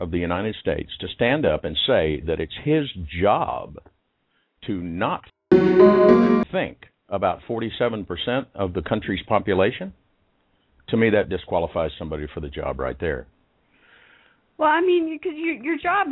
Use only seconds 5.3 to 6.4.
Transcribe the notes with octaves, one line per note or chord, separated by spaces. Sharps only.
F#3
G#3
A#3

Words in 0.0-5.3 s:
of the United States to stand up and say that it's his job to not